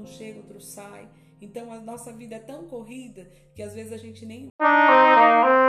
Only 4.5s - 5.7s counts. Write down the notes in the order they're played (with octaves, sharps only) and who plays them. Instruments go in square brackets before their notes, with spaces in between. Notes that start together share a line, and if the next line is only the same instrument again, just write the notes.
[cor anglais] D4 [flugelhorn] D#4
[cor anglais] C4
C4
A#3
C4